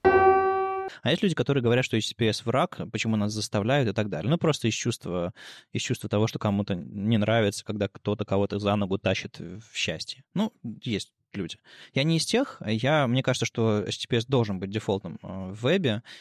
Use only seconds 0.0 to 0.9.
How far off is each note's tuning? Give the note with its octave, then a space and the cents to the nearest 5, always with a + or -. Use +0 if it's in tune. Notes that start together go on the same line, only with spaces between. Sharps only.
G4 -40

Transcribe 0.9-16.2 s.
А есть люди, которые говорят, что HTTPS враг, почему нас заставляют и так далее. Ну, просто из чувства, из чувства того, что кому-то не нравится, когда кто-то кого-то за ногу тащит в счастье. Ну, есть люди. Я не из тех, я, мне кажется, что HTTPS должен быть дефолтом э, в вебе,